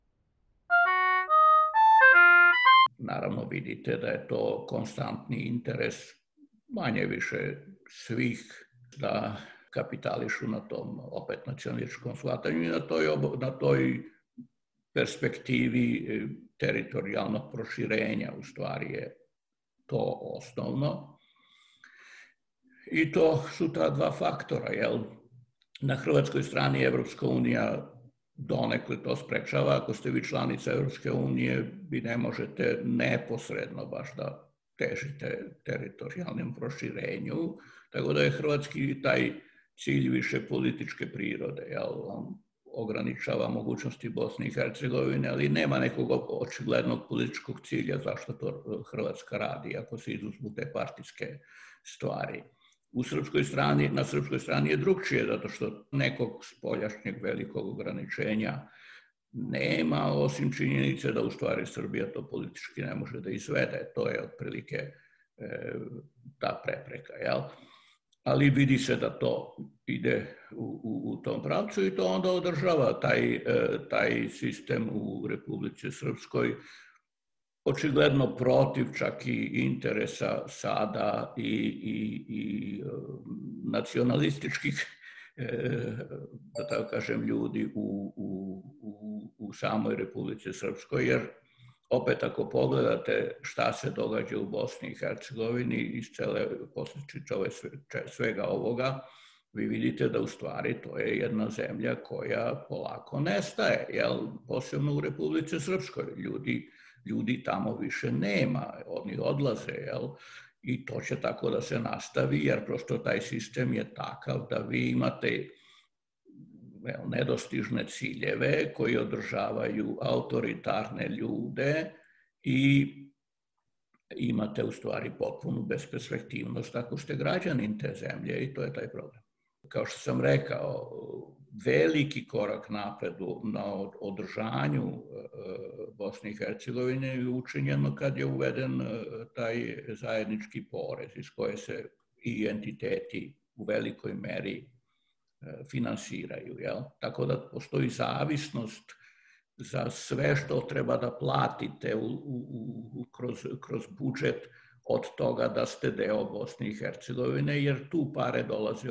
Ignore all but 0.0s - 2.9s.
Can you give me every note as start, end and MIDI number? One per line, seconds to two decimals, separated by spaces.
0.71 0.82 77
0.86 1.20 66
1.29 1.67 75
1.75 2.00 81
2.01 2.10 72
2.14 2.50 65
2.53 2.64 83
2.66 2.84 84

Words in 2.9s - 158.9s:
naravno vidite da je to konstantni interes manje više svih da kapitališu na tom opet nacionalističkom shvatanju i na toj, na toj perspektivi e, teritorijalnog proširenja u stvari je to osnovno. I to su ta dva faktora, jel? Na hrvatskoj strani Evropska unija donekle to sprečava. Ako ste vi članica Evropske unije, vi ne možete neposredno baš da težite teritorijalnom proširenju. Tako da je hrvatski taj cilj više političke prirode. Jel? On ograničava mogućnosti Bosne i Hercegovine, ali nema nekog očiglednog političkog cilja zašto to Hrvatska radi, ako se izuzmu te partijske stvari. U srpskoj strani, na srpskoj strani je drugčije, zato što nekog spoljašnjeg velikog ograničenja nema, osim činjenice da u stvari Srbija to politički ne može da izvede. To je otprilike e, ta prepreka. Jel? Ali vidi se da to ide u, u, u tom pravcu i to onda održava taj, e, taj sistem u Republici Srpskoj očigledno protiv čak i interesa sada i, i, i e, nacionalističkih e, da tako kažem ljudi u, u, u, u samoj Republici Srpskoj, jer opet ako pogledate šta se događa u Bosni i Hercegovini iz cele posljedice svega ovoga, vi vidite da u stvari to je jedna zemlja koja polako nestaje, jel? posebno u Republice Srpskoj. Ljudi, ljudi tamo više nema, oni odlaze, jel? I to će tako da se nastavi, jer prosto taj sistem je takav da vi imate nedostižne ciljeve koji održavaju autoritarne ljude i imate u stvari potpunu besperspektivnost ako ste građanin te zemlje i to je taj problem. kao što sam rekao, veliki korak napred na održanju e, Bosne i Hercegovine je učinjeno kad je uveden e, taj zajednički porez iz koje se i entiteti u velikoj meri finansiraju. Jel? Tako da postoji zavisnost za sve što treba da platite u, u, u, kroz, kroz budžet od toga da ste deo Bosne i Hercegovine, jer tu pare dolaze